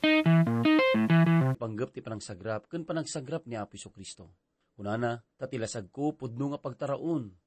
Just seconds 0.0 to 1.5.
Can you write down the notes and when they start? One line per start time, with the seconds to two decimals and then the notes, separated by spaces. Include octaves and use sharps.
0.04 D#4
0.26 E3
0.47 A#2
0.65 D#4
0.79 C5
0.94 A2
1.10 E3
1.26 E3
1.41 C3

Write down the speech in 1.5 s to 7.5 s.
panggap ti panangsagrap, kun panangsagrap ni Apo Kristo. Kunana, tatilasag ko pudno nga pagtaraon,